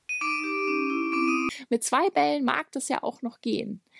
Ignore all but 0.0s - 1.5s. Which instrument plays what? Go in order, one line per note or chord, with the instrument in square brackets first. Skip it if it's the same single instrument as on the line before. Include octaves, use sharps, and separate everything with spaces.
[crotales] D#7
[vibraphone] D#4 [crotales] D6 D7
[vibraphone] G4
C#4
E4
[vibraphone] C4 [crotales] D6 D7
[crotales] D#6 D#7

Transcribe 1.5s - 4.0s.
Mit zwei Bällen mag das ja auch noch gehen.